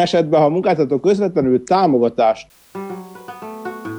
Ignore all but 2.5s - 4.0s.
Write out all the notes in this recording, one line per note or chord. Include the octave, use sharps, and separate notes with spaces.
G3
F#3
B4
B3
A3
F#4
A2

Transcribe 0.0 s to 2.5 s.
esetben, ha a munkáltató közvetlenül támogatást